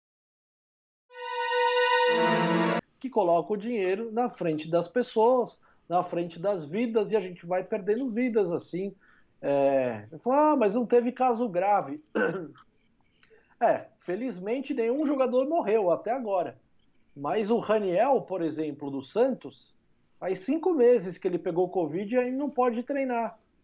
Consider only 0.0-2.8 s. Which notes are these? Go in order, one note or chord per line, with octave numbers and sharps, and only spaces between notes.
B4 A#5
E3 F3 A3 A#3 E4
C#5 D5 E5 F5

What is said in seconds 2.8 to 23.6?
que coloca o dinheiro na frente das pessoas, na frente das vidas, e a gente vai perdendo vidas assim. É, ah, mas não teve caso grave. é, felizmente nenhum jogador morreu até agora. Mas o Raniel, por exemplo, do Santos, faz cinco meses que ele pegou Covid e ainda não pode treinar.